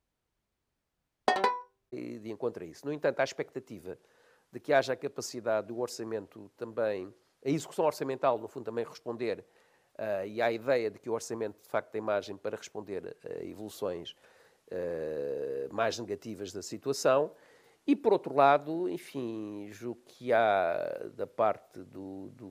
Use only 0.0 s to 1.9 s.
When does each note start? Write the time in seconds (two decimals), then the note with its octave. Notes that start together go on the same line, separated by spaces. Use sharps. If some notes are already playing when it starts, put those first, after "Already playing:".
1.28 F#4
1.36 G3
1.44 B4